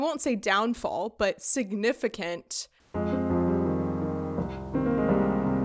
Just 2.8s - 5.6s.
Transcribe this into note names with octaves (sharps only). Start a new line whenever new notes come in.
F2 G#3
C4
F2 F3
G3
D#3
D#3
C2
D#3 C4
A#3
G#3
C2 G3
C3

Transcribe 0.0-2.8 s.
won't say downfall but significant